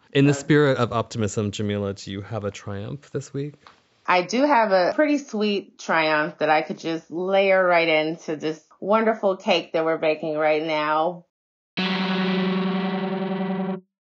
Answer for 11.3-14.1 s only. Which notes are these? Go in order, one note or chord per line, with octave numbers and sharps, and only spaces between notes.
F#3 G3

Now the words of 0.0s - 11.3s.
in the spirit of optimism jamilah do you have a triumph this week I do have a pretty sweet triumph that I could just layer right into this wonderful cake that we're baking right now.